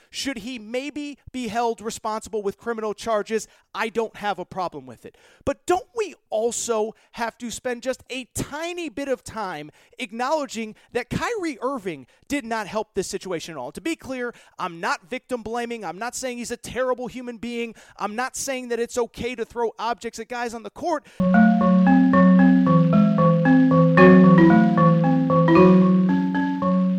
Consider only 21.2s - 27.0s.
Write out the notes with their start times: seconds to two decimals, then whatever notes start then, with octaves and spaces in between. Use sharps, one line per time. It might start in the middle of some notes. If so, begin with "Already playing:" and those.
Already playing: F#3
21.34 A3
21.61 F#3
21.87 C4
22.13 F#3
22.39 C4
22.67 E3
22.93 G#3
23.18 E3
23.45 C4
23.71 E3
23.97 F#3 C4 F#4
24.24 E3
24.38 E4
24.50 A3
24.77 E3
25.04 C4
25.30 E3
25.48 E4
25.55 F#3 F#4
25.82 F#3
26.09 C#4
26.35 C#4
26.62 F#3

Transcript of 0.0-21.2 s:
Should he maybe be held responsible with criminal charges? I don't have a problem with it. But don't we also have to spend just a tiny bit of time acknowledging that Kyrie Irving did not help this situation at all? To be clear, I'm not victim blaming. I'm not saying he's a terrible human being. I'm not saying that it's okay to throw objects at guys on the court.